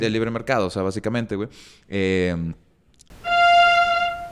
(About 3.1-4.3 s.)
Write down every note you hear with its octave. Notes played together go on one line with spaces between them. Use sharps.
F5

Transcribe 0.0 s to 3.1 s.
El libre mercado, o sea, básicamente, güey. Eh,